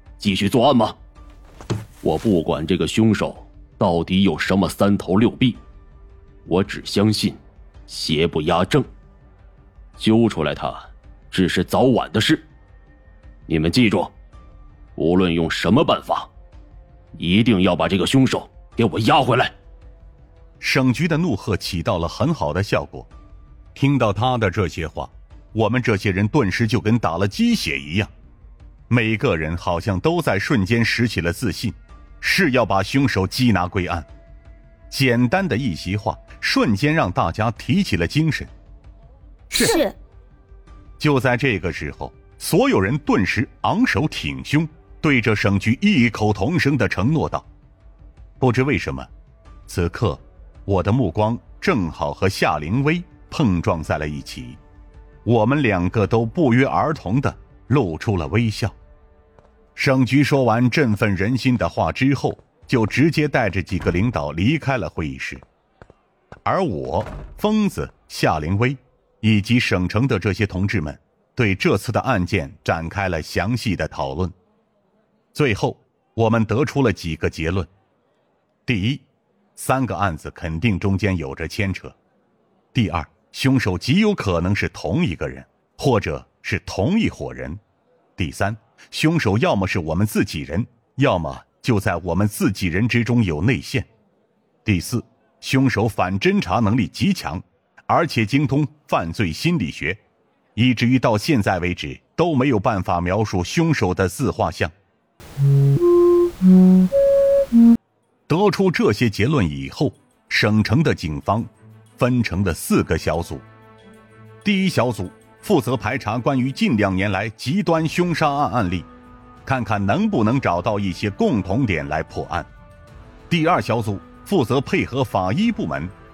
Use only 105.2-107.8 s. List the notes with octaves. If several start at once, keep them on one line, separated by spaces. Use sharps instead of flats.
C#3
F4
F#3
C#5
A#3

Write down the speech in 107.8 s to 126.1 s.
得出这些结论以后，省城的警方分成了四个小组。第一小组。负责排查关于近两年来极端凶杀案案例，看看能不能找到一些共同点来破案。第二小组负责配合法医部门、